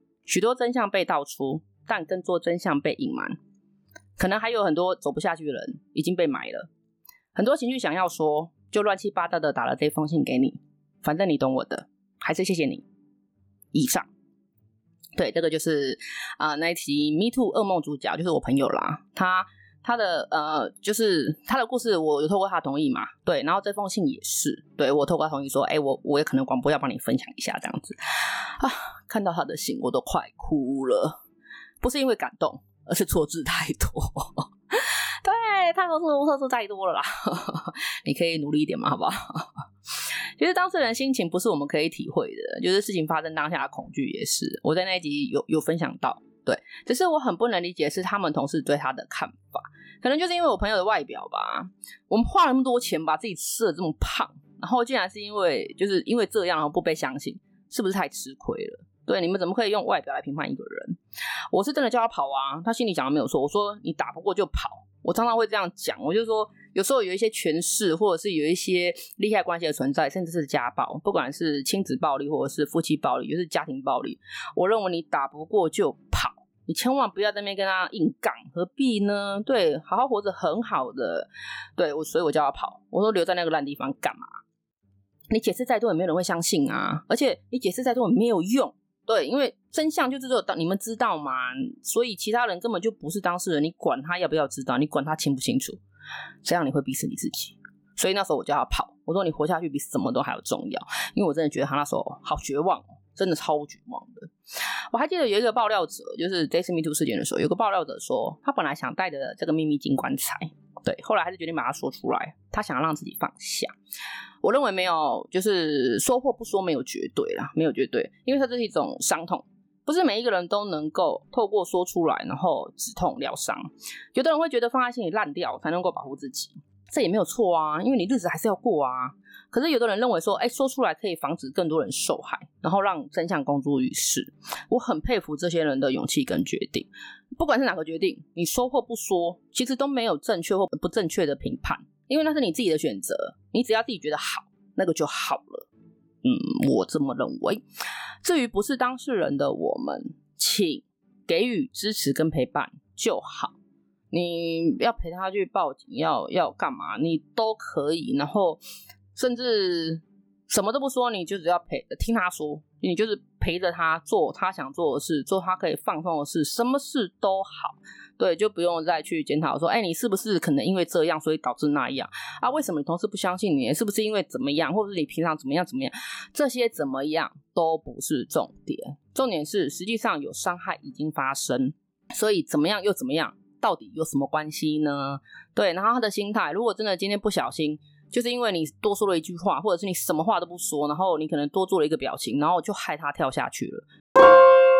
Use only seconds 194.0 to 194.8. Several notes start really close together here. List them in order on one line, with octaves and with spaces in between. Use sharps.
C5 C#6 F5